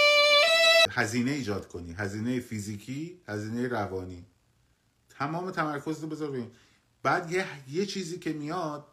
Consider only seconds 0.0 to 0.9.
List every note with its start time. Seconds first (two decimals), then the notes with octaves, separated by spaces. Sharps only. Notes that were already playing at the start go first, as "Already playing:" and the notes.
Already playing: D5
0.43 E5